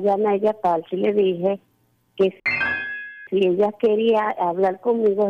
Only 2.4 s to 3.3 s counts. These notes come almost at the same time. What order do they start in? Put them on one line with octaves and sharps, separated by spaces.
C7 E7 D#7 G6 G#6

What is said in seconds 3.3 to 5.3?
si ella quería hablar conmigo